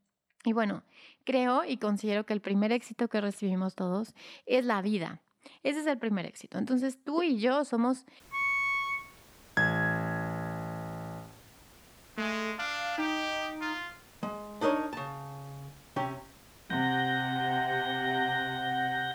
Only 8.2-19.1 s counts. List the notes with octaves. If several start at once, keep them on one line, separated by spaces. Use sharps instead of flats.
C#6
A1 G#6
G#3 A3
D4 F5
D#4 G4
F4
G#3
D4 D#4 A#4 C5 C#5
C#3 A5
C3 C#4 G4
C3 F#5 G6 A#6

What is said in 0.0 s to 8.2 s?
Y bueno, creo y considero que el primer éxito que recibimos todos es la vida. Ese es el primer éxito. Entonces tú y yo somos